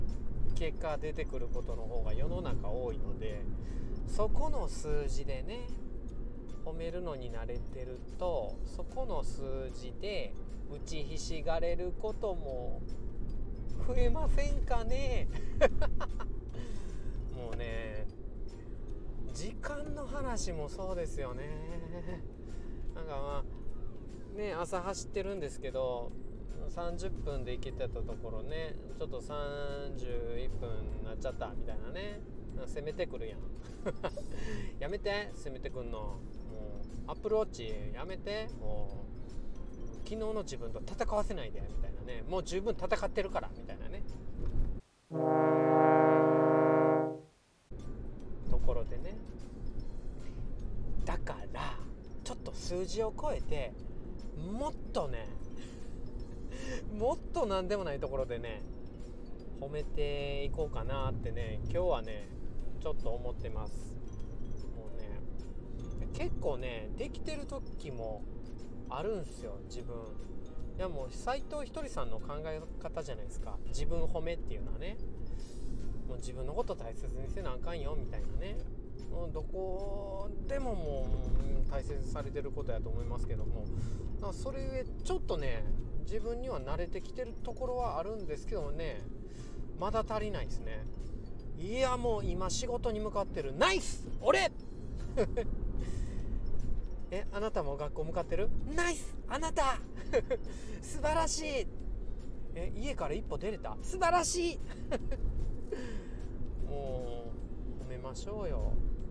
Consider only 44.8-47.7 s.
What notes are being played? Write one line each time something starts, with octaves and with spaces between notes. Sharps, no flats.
C3 D#3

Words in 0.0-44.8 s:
結果出てくることの方が世の中多いのでそこの数字でね褒めるのに慣れてるとそこの数字で打ちひしがれることも増えませんかね？もうね時間の話もそうですよね。なんかまあね朝走ってるんですけど 30分で行けてたところねちょっと31分なっちゃったみたいなね。攻めてくるやん。やめて攻めてくんの。もうアップルウォッチやめてもう昨日の自分と戦わせないでみたいなね。もう十分戦ってるからみたいなね。